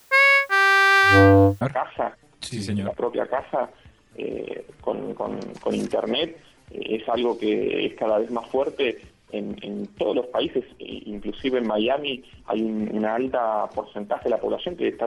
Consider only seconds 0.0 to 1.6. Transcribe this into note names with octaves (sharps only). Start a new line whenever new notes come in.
C#5
G4
G2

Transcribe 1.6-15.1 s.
la casa, Sí, señor. la propia casa, eh, con, con- con Internet, eh, es algo que es cada vez más fuerte en, en todos los países, e inclusive en Miami hay un, una alta porcentaje de la población que está